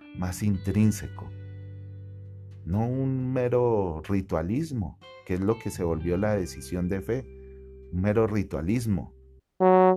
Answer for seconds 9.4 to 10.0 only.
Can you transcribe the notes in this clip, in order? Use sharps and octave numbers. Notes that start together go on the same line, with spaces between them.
F#3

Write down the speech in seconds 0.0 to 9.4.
más intrínseco, no un mero ritualismo, que es lo que se volvió la decisión de fe, un mero ritualismo,